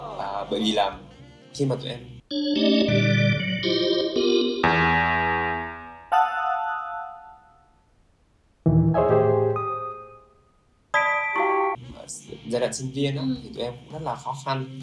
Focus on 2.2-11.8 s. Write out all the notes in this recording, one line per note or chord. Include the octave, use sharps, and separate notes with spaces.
D4 C#5
A3 C#4 D#4 G4 D5 D#5
A#2 D3 G3 D5
F#3
E4 F4 G4 C5 D#5
B3 F4 G4 A#4
E2
F5 F#5 A5 D#6 E6 F#6
D#2 A#2 D#3 E3
G#4 C5 C#5 D#5 E5 G#5
A2 G4 G#4 C5
D#6
D5 A5 B5 D#6 B6 D7
E4 F#4 G4 F5 C#6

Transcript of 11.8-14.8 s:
ở giai đoạn sinh viên á, Ừ. thì tụi em cũng rất là khó khăn.